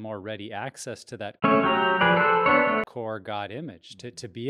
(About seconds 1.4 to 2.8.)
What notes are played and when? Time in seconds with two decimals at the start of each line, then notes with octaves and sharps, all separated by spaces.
1.44 A3 C#4 C#5
1.64 F#3 G4 A#5
2.01 F3 G#4 B4 D5
2.17 A4 C5
2.46 B3 D4 C#5
2.67 A3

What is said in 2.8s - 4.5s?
core God image, to, to be